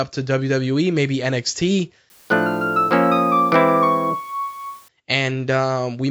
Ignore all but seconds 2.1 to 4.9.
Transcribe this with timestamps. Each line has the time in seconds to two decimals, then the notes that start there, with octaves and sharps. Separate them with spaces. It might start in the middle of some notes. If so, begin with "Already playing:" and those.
2.30 A2 F3 A3 D4 F#6
2.46 F6
2.61 F6
2.76 E6
2.91 F3 A#3 C#4 E6
3.11 D#6
3.32 D6
3.52 E3 G#3 C4 E4 D6
3.82 C#6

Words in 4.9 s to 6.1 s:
and um, we